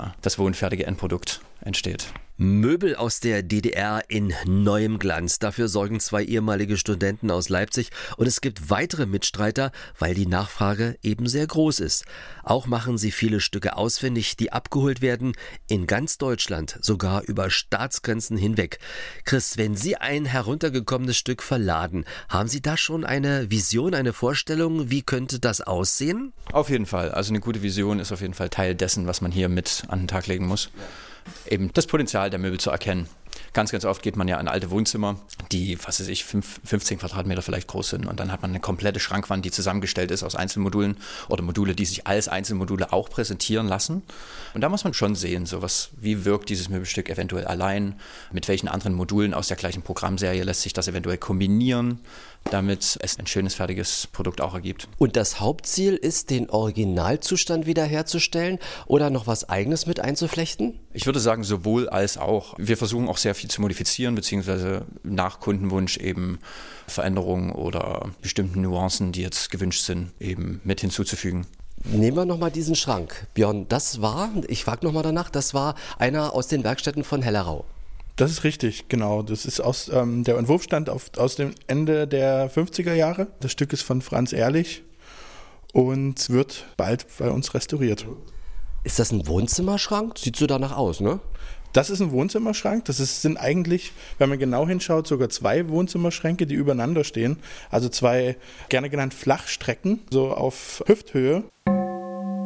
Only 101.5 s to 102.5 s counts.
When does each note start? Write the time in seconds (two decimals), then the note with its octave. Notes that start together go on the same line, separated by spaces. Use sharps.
101.67 G3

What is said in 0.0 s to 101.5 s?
das wohnfertige Endprodukt entsteht. Möbel aus der DDR in neuem Glanz. Dafür sorgen zwei ehemalige Studenten aus Leipzig und es gibt weitere Mitstreiter, weil die Nachfrage eben sehr groß ist. Auch machen sie viele Stücke ausfindig, die abgeholt werden in ganz Deutschland, sogar über Staatsgrenzen hinweg. Chris, wenn Sie ein heruntergekommenes Stück verladen, haben Sie da schon eine Vision, eine Vorstellung, wie könnte das aussehen? Auf jeden Fall. Also eine gute Vision ist auf jeden Fall Teil dessen, was man hier mit an den Tag legen muss. Eben das Potenzial der Möbel zu erkennen. Ganz, ganz oft geht man ja in alte Wohnzimmer, die, was weiß ich, 5, 15 Quadratmeter vielleicht groß sind. Und dann hat man eine komplette Schrankwand, die zusammengestellt ist aus Einzelmodulen oder Module, die sich als Einzelmodule auch präsentieren lassen. Und da muss man schon sehen, so was, wie wirkt dieses Möbelstück eventuell allein, mit welchen anderen Modulen aus der gleichen Programmserie lässt sich das eventuell kombinieren, damit es ein schönes, fertiges Produkt auch ergibt. Und das Hauptziel ist, den Originalzustand wiederherzustellen oder noch was Eigenes mit einzuflechten? Ich würde sagen, sowohl als auch. Wir versuchen auch sehr viel zu modifizieren, beziehungsweise nach Kundenwunsch eben Veränderungen oder bestimmten Nuancen, die jetzt gewünscht sind, eben mit hinzuzufügen. Nehmen wir nochmal diesen Schrank. Björn, das war, ich frage nochmal danach, das war einer aus den Werkstätten von Hellerau. Das ist richtig, genau. Das ist aus, ähm, der Entwurf stammt aus dem Ende der 50er Jahre. Das Stück ist von Franz Ehrlich und wird bald bei uns restauriert. Ist das ein Wohnzimmerschrank? Sieht so danach aus, ne? Das ist ein Wohnzimmerschrank. Das ist, sind eigentlich, wenn man genau hinschaut, sogar zwei Wohnzimmerschränke, die übereinander stehen. Also zwei, gerne genannt Flachstrecken, so auf Hüfthöhe.